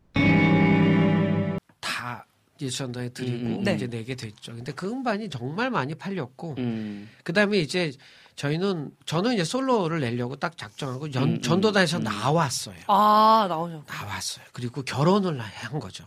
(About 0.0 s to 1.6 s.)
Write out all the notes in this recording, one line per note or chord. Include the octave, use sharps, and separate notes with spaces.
G#2 D#3 E3 G3 C#4